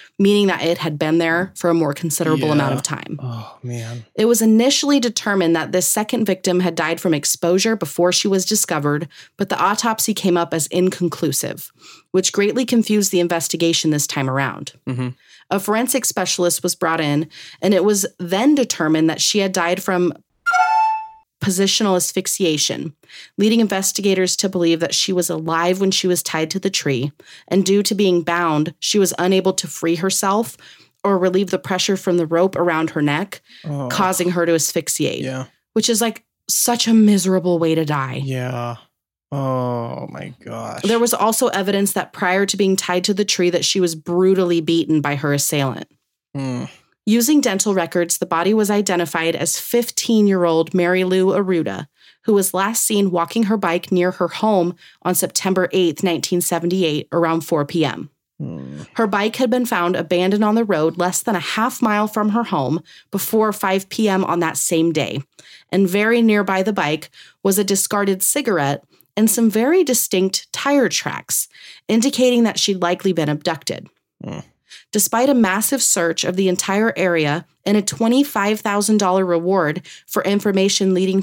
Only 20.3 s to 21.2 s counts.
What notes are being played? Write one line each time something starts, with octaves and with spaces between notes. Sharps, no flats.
F6
F#5
A5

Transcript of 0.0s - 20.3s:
meaning that it had been there for a more considerable amount of time. Oh man. It was initially determined that this second victim had died from exposure before she was discovered, but the autopsy came up as inconclusive, which greatly confused the investigation this time around. Mhm. A forensic specialist was brought in, and it was then determined that she had died from